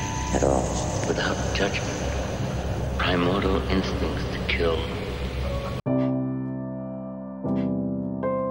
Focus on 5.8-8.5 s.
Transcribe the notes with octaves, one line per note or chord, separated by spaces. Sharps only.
C2 C3 G3 D5
E2 C3 G3
C5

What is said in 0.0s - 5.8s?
at all. without judgment. Primordial instincts to kill